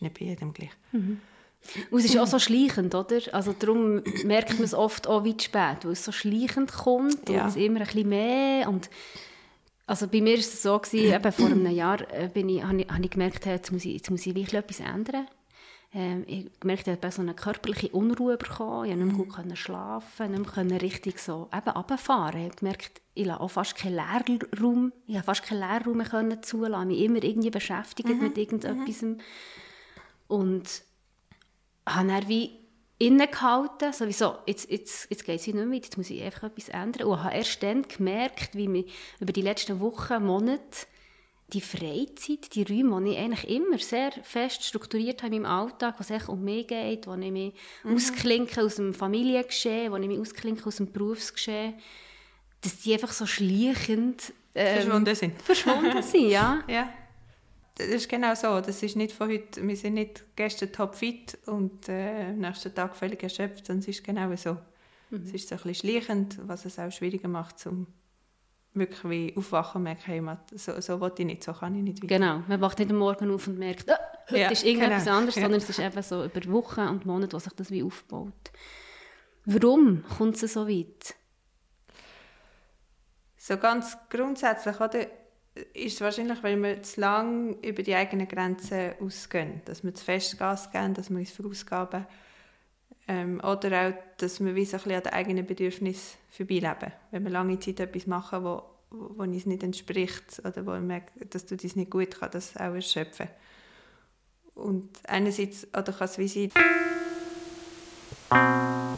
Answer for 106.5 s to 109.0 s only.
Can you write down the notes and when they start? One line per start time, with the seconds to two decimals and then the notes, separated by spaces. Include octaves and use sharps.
106.56 E4 F4
108.32 B2 C4